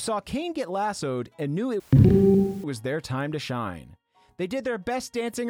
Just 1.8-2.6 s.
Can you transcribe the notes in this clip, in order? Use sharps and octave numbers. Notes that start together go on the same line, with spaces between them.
C3
G#2
F#3
G3